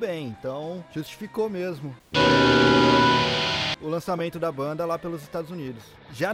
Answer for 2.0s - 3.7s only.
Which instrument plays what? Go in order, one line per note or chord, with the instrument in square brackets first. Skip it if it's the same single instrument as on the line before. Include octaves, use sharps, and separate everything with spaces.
[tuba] D#2 [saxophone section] B2 C#4 [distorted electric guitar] D#3 A3 [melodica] B4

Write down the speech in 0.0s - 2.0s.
bem, então justificou mesmo